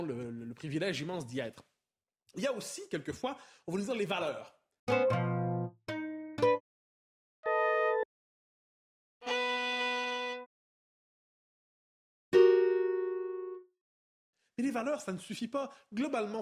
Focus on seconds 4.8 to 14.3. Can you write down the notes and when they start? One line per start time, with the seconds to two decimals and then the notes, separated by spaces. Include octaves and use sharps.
4.88 B3 C#4 C5
5.10 B2 F3
5.88 D#4
6.38 D4 B4
7.46 A4 B4 D#5 A5
9.23 B3 B4
12.33 F#4 G4 A#4